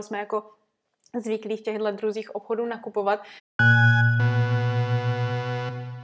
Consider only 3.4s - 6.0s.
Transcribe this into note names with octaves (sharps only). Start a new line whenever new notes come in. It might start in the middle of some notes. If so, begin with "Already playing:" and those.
A#2 G#5 F#6
B2